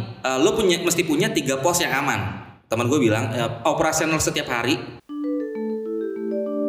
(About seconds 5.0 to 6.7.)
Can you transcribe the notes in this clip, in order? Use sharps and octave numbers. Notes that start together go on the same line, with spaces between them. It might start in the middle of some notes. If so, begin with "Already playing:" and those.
D4
B4
A4
A3
A4
E4
G4
A3
D5
D4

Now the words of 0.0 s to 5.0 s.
eh, lo punya mesti punya tiga pos yang aman. Teman gue bilang eh, operasional setiap hari,